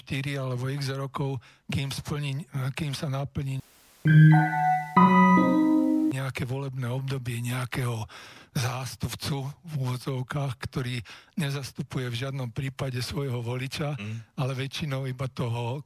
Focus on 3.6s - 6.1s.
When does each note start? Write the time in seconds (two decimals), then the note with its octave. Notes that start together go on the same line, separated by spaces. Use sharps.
4.05 D#3 G6 G#6
4.31 F#5 A5 B6
4.97 F#3 B5 D#6 B6
5.37 C4 D#4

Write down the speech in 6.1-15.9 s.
nejaké volebné obdobie nejakého zástupcu v úvodzovkách, ktorý nezastupuje v žiadnom prípade svojho voliča, mm. ale väčšinou iba toho,